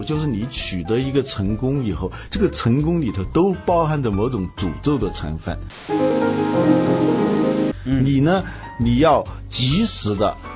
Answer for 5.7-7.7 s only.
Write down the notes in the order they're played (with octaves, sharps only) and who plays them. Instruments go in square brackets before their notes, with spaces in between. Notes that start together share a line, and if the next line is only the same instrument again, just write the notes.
[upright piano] G#2 D#3 G#4
C4
A#3
G#2 D#3 A#4
G#4
C2 C3 F3 C4
D#4
C4
C2 C3 F3 G#4
D#4
A#3
D#2 D#3 G#3
A#3
D#4
C4
D#3